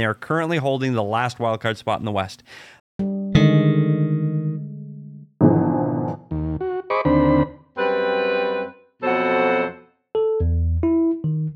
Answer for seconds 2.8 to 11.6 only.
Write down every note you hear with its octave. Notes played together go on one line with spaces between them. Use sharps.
G3
D3 D#3 G#3
G#1 B2 D3 E3 F3
D#2
F#4
G#4 C5 D#5 B5 C#6 D6
D#2 D3 C4 D4 C5 B5
F#2 G3 C4 B4
F2 B2 F#3 A4 C5 F#5
A4
E2
E4
D#3